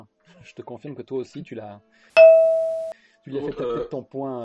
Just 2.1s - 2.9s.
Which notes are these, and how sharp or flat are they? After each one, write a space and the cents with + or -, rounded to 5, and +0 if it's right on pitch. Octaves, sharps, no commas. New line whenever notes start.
E5 -25